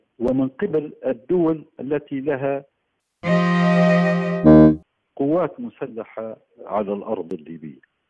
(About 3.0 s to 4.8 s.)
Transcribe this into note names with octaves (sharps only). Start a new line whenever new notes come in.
F3 G4 D#5
D#2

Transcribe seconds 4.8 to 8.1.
قوات مسلحة على الأرض الليبية.